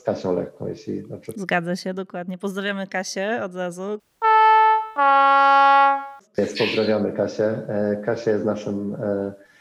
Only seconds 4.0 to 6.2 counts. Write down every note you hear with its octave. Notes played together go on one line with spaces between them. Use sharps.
A4
C#4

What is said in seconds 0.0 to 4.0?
Kasią Lekką, jeśli Zgadza się dokładnie. Pozdrawiamy Kasię od razu.